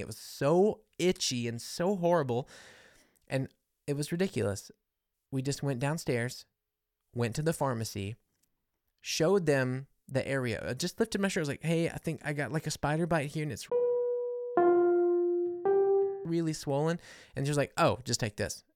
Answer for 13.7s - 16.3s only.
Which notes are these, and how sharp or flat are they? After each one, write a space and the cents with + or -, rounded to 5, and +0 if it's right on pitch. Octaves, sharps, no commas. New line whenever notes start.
B4 -25
F4 +5
G4 +5